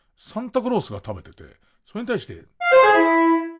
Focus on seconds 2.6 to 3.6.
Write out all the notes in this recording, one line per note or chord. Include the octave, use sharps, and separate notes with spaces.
F5
C5
G#4
E4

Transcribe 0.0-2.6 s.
サンタクロースが食べてて、それに対して、